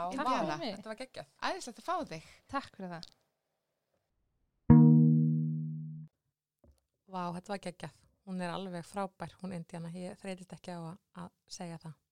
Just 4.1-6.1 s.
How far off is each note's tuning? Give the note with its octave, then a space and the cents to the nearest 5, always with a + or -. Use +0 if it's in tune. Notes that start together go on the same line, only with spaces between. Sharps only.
D#3 +0 A#3 +25